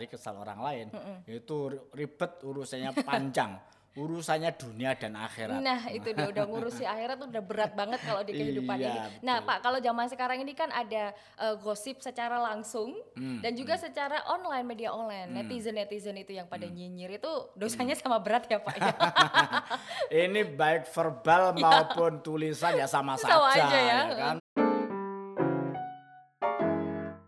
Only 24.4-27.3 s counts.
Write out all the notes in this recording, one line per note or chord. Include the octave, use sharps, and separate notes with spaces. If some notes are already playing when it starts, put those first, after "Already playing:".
G#3 A#3 C4 D4 A4 C5
G3
C#3 E3 F#4 B4 C5
F#5
G#4 D5 F5 A#5 C#6
F#2 E3 G#3 E4